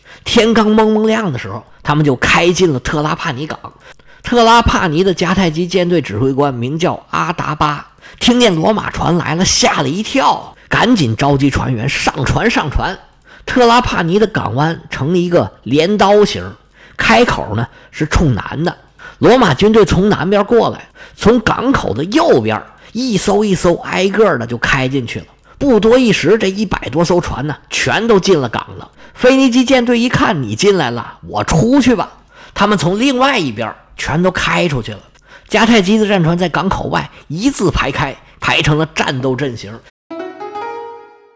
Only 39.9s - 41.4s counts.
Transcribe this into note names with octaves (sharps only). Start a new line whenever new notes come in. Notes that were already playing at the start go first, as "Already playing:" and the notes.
E4
F#4
G#4
G#4
A#4